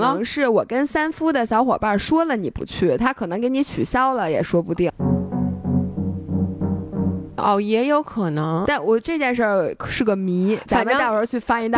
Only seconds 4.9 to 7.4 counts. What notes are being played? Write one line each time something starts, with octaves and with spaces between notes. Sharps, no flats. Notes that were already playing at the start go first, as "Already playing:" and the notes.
F2 C#3 F#3 B3
F2 C#3 F#3 B3
F2 C#3 F#3 B3
F#2 D#3 G3
F#2 D#3 G3
F#2 D#3 G3
F#2 D#3 G3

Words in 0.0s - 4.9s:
可能是我跟三夫的小伙伴说了你不去，他可能给你取消了，也说不定。